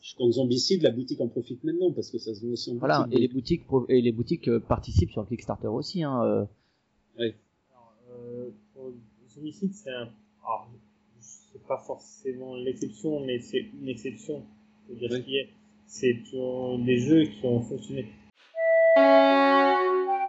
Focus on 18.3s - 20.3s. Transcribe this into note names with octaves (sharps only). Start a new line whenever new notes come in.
E5
C#4
F#4
G5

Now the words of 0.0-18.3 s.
Je compte Zombicide, la boutique en profite maintenant parce que ça se vend aussi en voilà, boutique. et les boutiques et les boutiques participent sur le Kickstarter aussi. Hein, euh. Alors, euh, pour Zombicide, c'est un, alors, c'est pas forcément l'exception, mais c'est une exception. C'est-à-dire Oui. qu'il y a, c'est des jeux qui ont fonctionné.